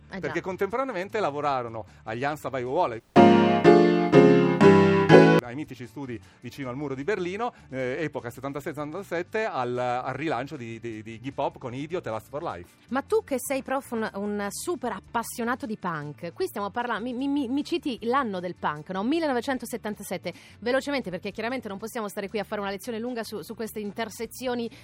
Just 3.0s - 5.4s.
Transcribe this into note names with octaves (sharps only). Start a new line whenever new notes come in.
G#2 F3 A#3 C#4 F4
F3 A3 D4 F4 G#4
C#3 F3 G#3 C4
G2 E3 G3
E3 A3 C#4 F#4 B4